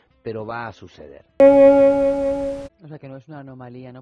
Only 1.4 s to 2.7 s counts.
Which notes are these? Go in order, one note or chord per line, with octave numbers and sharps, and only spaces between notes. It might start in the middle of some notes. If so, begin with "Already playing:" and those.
Already playing: C#4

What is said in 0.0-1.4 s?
pero va a suceder.